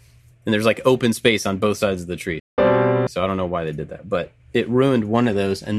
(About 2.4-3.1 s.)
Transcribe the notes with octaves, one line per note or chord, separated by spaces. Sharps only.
B2 G3 C4 D5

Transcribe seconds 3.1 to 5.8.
So I don't know why they did that, but it ruined one of those and